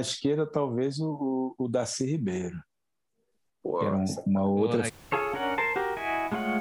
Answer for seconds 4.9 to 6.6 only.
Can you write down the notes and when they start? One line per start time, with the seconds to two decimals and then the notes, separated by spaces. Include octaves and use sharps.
5.12 F4 G#4 A4 C#5
5.34 C#4 D4 A#4 C#5 F#5
5.58 A#4 C5 A5
5.76 F#4 G4 A#4
5.97 E4 F#4 D#5 G#5
6.32 G#3 A3 F4 C#5 F#5